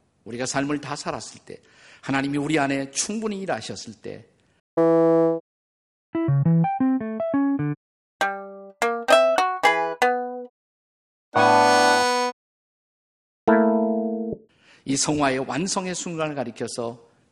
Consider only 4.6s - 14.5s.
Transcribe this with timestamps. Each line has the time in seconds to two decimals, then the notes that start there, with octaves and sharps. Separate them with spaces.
4.77 E3
6.15 E4
6.28 C#3
6.45 E3
6.64 G5
6.80 C4
7.01 A3
7.20 E5
7.34 C#4
7.59 D3
8.21 G3
8.82 A#3
9.08 C4 D#5 E5
9.38 F#4
9.63 E3 G#4 B4
10.02 B3
11.36 A2 B3 D4 F#5 G#5
13.48 A3 A#3 E4